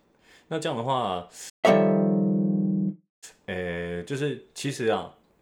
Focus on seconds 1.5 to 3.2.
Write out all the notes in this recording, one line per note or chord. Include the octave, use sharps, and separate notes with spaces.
D#3 F3 G3 A4 C#5 E5